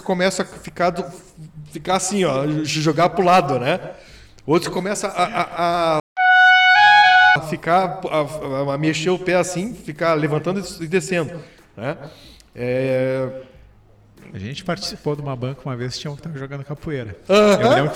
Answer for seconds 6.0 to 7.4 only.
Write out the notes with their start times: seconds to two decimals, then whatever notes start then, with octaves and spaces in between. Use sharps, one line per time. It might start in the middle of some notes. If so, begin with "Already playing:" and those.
6.20 F#5
6.75 G#5
7.03 F#5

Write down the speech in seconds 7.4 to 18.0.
a ficar, a, a, mexer o pé assim, ficar levantando e descendo, né? É... A gente participou de uma banca uma vez que tinha um que estava jogando capoeira. Aham. Eu me lembro que